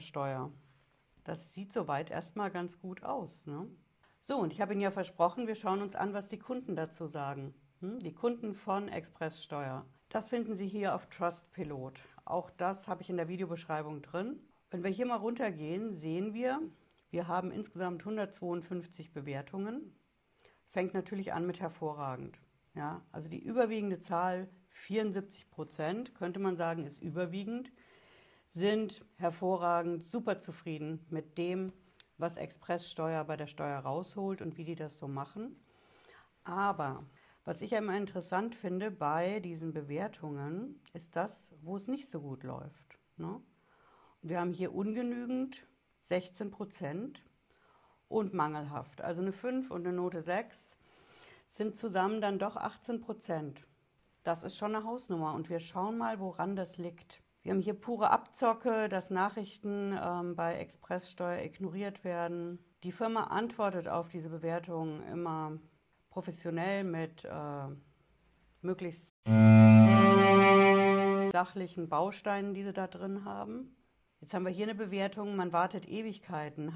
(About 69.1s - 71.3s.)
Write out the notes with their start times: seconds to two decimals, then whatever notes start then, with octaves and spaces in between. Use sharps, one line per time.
69.27 A2
69.89 G3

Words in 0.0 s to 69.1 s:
Steuer. Das sieht soweit erstmal ganz gut aus. Ne? So, und ich habe Ihnen ja versprochen, wir schauen uns an, was die Kunden dazu sagen. Hm? Die Kunden von Expresssteuer. Das finden Sie hier auf Trustpilot. Auch das habe ich in der Videobeschreibung drin. Wenn wir hier mal runtergehen, sehen wir, wir haben insgesamt 152 Bewertungen. Fängt natürlich an mit hervorragend. Ja, also die überwiegende Zahl, 74 Prozent, könnte man sagen, ist überwiegend sind hervorragend, super zufrieden mit dem, was Expresssteuer bei der Steuer rausholt und wie die das so machen. Aber was ich immer interessant finde bei diesen Bewertungen, ist das, wo es nicht so gut läuft. Ne? Wir haben hier ungenügend 16 Prozent und mangelhaft. Also eine 5 und eine Note 6 sind zusammen dann doch 18 Prozent. Das ist schon eine Hausnummer und wir schauen mal, woran das liegt. Wir haben hier pure Abzocke, dass Nachrichten ähm, bei Expresssteuer ignoriert werden. Die Firma antwortet auf diese Bewertungen immer professionell mit äh, möglichst